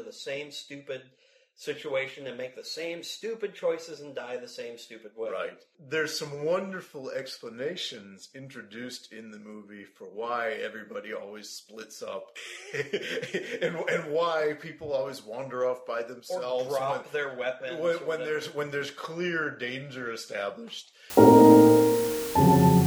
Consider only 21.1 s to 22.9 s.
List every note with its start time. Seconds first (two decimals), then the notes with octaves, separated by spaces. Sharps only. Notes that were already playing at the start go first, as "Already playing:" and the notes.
21.17 A#2 A3 C4 D#4 A#4
22.35 F2 C#3 F#3 A5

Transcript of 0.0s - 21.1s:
the same stupid situation and make the same stupid choices and die the same stupid way. Right. There's some wonderful explanations introduced in the movie for why everybody always splits up and, and why people always wander off by themselves. Or themselves. drop when- their weapons. when, when there's when there's clear danger established